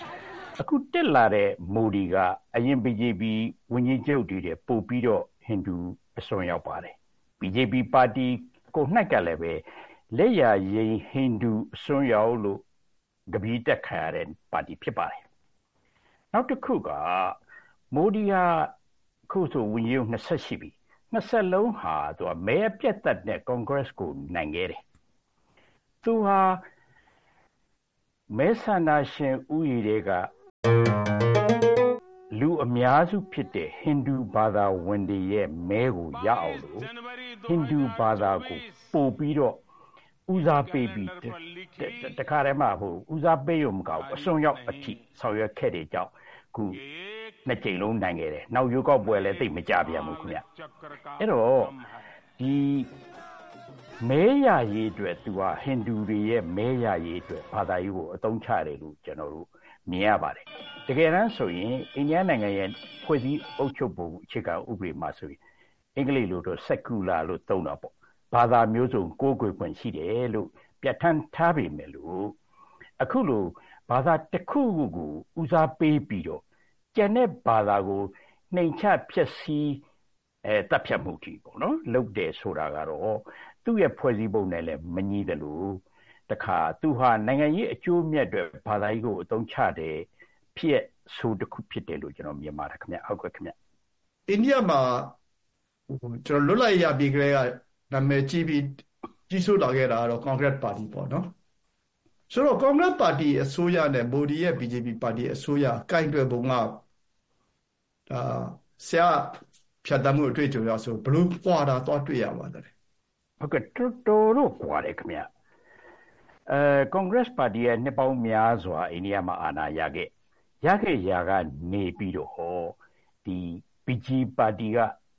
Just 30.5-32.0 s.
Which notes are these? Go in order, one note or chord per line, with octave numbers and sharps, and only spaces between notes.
A#2
G#2
G#2
A#2
G#3
A#3
A#3
B3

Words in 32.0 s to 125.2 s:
လူအများစုဖြစ်တဲ့ဟိန္ဒူဘာသာဝင်တွေရဲ့မဲကိုရအောင်လို့ဟိန္ဒူဘာသာကိုပို့ပြီးတော့ဦးစားပေးပြီးတခါတည်းမှဟိုဦးစားပေးရုံမကောက်အစွန်ရောက်အထိဆောင်ရွက်ခဲ့တဲ့ကြောင့်ခုနှစ်ကြိမ်လုံးနိုင်ခဲ့တယ်။နောက်ရွေးကောက်ပွဲလည်းသိမကြပြန်ဘူးခင်ဗျ။အဲ့တော့ဒီမဲရရေးအတွက်သူကဟိန္ဒူတွေရဲ့မဲရရေးအတွက်ဘာသာရေးကိုအသုံးချတယ်လို့ကျွန်တော်တို့မြင်ရပါတယ်။တကယ်တမ်းဆိုရင်အိန္ဒိယနိုင်ငံရဲ့ဖွဲ့စည်းအုပ်ချုပ်ပုံအခြေခံဥပဒေမှာဆိုရင် အင်္ဂလိပ်လိုတော့ secular လို့သုံးတာပေါ့။ ဘာသာမျိုးစုံကိုးကွယ်ခွင့်ရှိတယ်လို့ပြဋ္ဌာန်းထားပေမဲ့လို့အခုလိုဘာသာတစ်ခုခုကိုဦးစားပေးပြီးတော့ကျန်တဲ့ဘာသာကိုနှိမ်ချဖျက်ဆီးအဲတပ်ဖြတ်မှုကြီးပေါ့နော်လုပ်တယ်ဆိုတာကတော့သူ့ရဲ့ဖွဲ့စည်းပုံနဲ့လည်းမညီတယ်လို့တခါသူဟာနိုင်ငံရေးအကျိုးမြတ်တွေဘာသာရေးကိုအသုံးချတယ်ဖြစ်ဆိုတစ်ခုဖြစ်တယ်လို့ကျွန်တော်မြင်ပါတယ်ခင်ဗျဟုတ်ကဲ့ခင်ဗျအိန္ဒိယမှာကျွန်တော်လွတ်လပ်ရပြီးကလေးကနာမည်ကြီးပြီး ကြီးစိုးလာခဲ့တာကတော့ Congress Party ပေါ့နော် ဆိုတော့ Congress Party အစိုးရနဲ့ Modi ရဲ့ BJP ပါတီအစိုးရကင်တွယ်ပုံကဒါ ဆရာဖြတ်တမ်းမှုအတွေ့အကြုံရဆိုဘလို့ပွာတာသွားတွေ့ရပါတယ်ဟုတ်ကဲ့တော်တော်တော့ပွာတယ်ခင်ဗျ အဲ Congress Party ရဲ့နှစ်ပေါင်းများစွာအိန္ဒိယမှာအာဏာရခဲ့ ရခဲ့ရာကနေပြီးတော့ဟောဒီ BJP ပါတီက